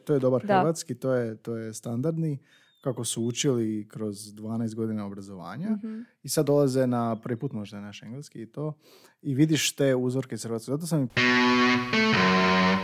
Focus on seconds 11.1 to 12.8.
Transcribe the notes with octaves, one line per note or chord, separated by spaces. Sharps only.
B2
A3
C2 F#2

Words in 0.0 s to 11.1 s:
to je dobar Da. hrvatski, to je, to je standardni kako su učili kroz 12 godina obrazovanja Mhm. i sad dolaze na prvi put možda naš engleski i to i vidiš te uzorke iz Hrvatske. Zato sam i